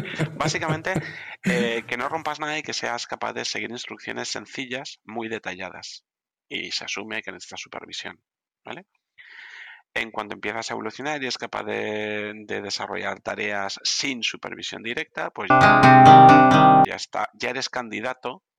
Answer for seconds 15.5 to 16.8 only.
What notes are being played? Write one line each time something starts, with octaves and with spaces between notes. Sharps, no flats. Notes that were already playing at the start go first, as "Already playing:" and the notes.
Already playing: C3 D4
F3 G#3
C3 C4
D#3 G3
C3 D4
D#3 G3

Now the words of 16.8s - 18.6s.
ya está, ya eres candidato